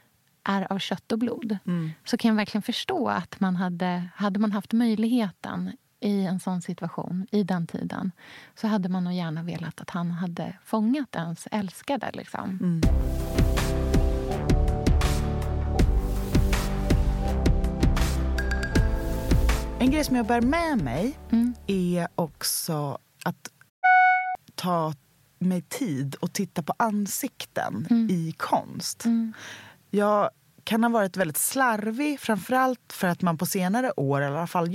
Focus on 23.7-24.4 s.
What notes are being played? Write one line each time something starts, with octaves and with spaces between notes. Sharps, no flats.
F#5